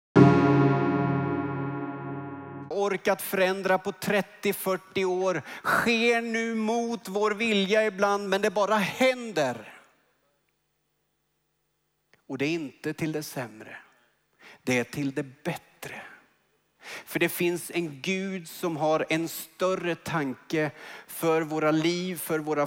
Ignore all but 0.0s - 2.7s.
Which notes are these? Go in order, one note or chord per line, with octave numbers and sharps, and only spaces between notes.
G2 C#3 F3 G3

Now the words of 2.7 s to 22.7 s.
orkat förändra på 30-40 år sker nu mot vår vilja ibland, men det bara händer. Och det är inte till det sämre. Det är till det bättre. För det finns en Gud som har en större tanke för våra liv, för våra